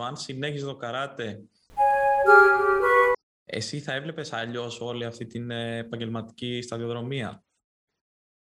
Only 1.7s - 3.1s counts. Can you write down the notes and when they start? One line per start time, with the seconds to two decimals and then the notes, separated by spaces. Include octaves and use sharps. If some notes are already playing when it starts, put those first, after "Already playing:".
1.78 C#5 G#5
2.26 G4 G#4 G#5 F6
2.56 G4
2.82 B4 C#6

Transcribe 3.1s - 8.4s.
εσύ θα έβλεπες αλλιώς όλη αυτή την ε, επαγγελματική σταδιοδρομία;